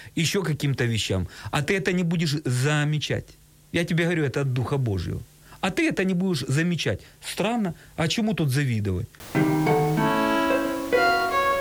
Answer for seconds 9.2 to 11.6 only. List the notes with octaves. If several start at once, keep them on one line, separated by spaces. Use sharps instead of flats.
C3 D#3 G3
D#3 A4 F#5
A3 C#4 E4
C5
F#4 B4 F5
C#5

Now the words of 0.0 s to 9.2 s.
еще каким-то вещам, а ты это не будешь замечать. Я тебе говорю, это от Духа Божьего. А ты это не будешь замечать. Странно. А чему тут завидовать?